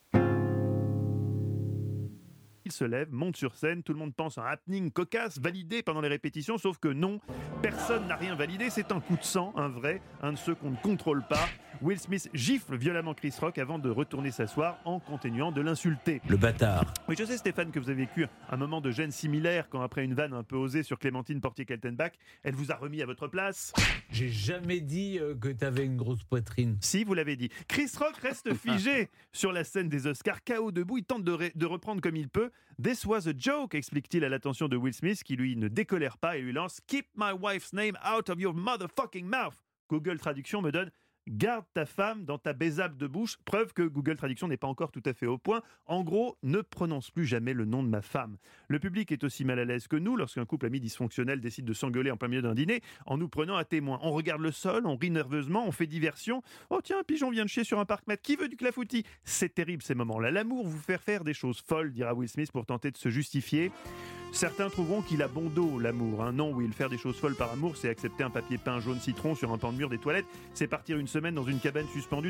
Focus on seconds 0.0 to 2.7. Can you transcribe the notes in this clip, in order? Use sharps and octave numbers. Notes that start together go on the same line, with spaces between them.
G#2 C#3 F3 C4 F4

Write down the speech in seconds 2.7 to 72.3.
Il se lève, monte sur scène. Tout le monde pense à un happening cocasse, validé pendant les répétitions. Sauf que non, personne n'a rien validé. C'est un coup de sang, un vrai, un de ceux qu'on ne contrôle pas. Will Smith gifle violemment Chris Rock avant de retourner s'asseoir en continuant de l'insulter. Le bâtard. Oui, je sais, Stéphane, que vous avez vécu un moment de gêne similaire quand, après une vanne un peu osée sur Clémentine Portier-Keltenbach, elle vous a remis à votre place. J'ai jamais dit euh, que t'avais une grosse poitrine. Si, vous l'avez dit. Chris Rock reste figé sur la scène des Oscars, KO debout. Il tente de, de reprendre comme il peut. This was a joke, explique-t-il à l'attention de Will Smith, qui lui ne décolère pas et lui lance Keep my wife's name out of your motherfucking mouth. Google Traduction me donne Garde ta femme dans ta bézable de bouche. Preuve que Google Traduction n'est pas encore tout à fait au point. En gros, ne prononce plus jamais le nom de ma femme. Le public est aussi mal à l'aise que nous lorsqu'un couple ami dysfonctionnel décide de s'engueuler en plein milieu d'un dîner en nous prenant à témoin. On regarde le sol, on rit nerveusement, on fait diversion. Oh tiens, un pigeon vient de chier sur un parc-mètre. Qui veut du clafoutis? C'est terrible ces moments-là. L'amour vous fait faire des choses folles, dira Will Smith pour tenter de se justifier. Certains trouveront qu'il a bon dos, l'amour. hein. Non, Will, faire des choses folles par amour, c'est accepter un papier peint jaune citron sur un pan de mur des toilettes, c'est partir une semaine dans une cabane suspendue